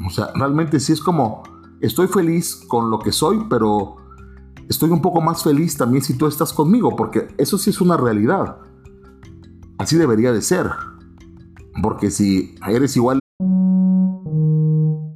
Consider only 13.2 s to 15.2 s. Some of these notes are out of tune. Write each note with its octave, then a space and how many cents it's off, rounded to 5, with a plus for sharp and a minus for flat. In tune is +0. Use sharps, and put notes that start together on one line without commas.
F#3 +15
D#3 +0